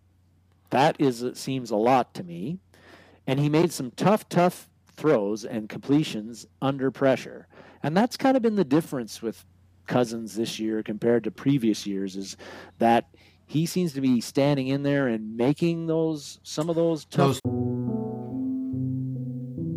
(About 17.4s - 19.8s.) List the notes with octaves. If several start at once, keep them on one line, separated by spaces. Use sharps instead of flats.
B2
A3
C4
C3
B3
E3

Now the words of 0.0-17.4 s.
That is seems a lot to me and he made some tough, tough throws and completions under pressure. And that's kind of been the difference with Cousins this year compared to previous years is that he seems to be standing in there and making those some of those tough those